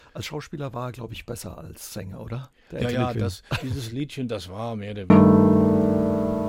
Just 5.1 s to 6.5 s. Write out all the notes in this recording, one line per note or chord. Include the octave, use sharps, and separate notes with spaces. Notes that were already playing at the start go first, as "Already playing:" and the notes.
Already playing: G2 D#3 A3